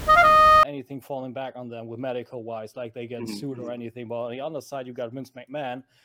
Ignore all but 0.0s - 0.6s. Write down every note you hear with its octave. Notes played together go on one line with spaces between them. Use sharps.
D#5
F5
D#5